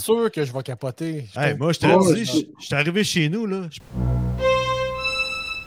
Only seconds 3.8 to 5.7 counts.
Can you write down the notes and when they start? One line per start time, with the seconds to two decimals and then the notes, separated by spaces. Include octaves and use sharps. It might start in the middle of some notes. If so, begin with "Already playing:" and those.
3.93 B1
4.41 C5
4.99 E6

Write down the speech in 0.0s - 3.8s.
sûr que je vais capoter. Je Hey, te- moi, je te dis, je- je suis arrivé chez nous, là, je